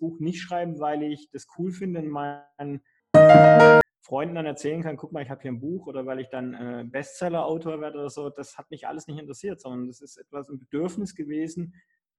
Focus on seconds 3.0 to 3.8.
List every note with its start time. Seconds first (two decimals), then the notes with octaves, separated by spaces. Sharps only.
3.14 D#3 D#5
3.29 F5
3.34 D#3
3.44 D#5
3.54 A#3
3.60 A#4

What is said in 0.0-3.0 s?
Buch nicht schreiben, weil ich das cool finde und meinen